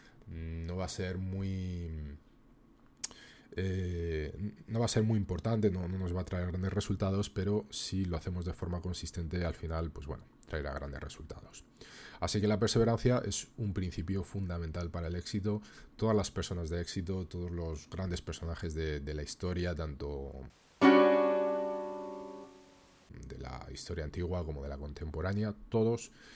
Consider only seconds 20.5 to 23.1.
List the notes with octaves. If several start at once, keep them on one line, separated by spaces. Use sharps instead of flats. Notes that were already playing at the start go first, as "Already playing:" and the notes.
G3 C#4 D4 F#4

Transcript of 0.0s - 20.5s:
mm, no va a ser muy eh, no va a ser muy importante, no, nos va a traer grandes resultados, pero si lo hacemos de forma consistente, al final, pues bueno, traerá grandes resultados. Así que la perseverancia es un principio fundamental para el éxito. Todas las personas de éxito, todos los grandes personajes de, la historia, tanto